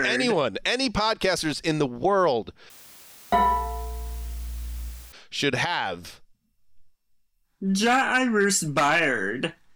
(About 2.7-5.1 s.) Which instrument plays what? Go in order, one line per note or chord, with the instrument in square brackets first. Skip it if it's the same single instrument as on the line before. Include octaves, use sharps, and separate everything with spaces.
[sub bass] A#1 [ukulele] A4 B5 [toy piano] F5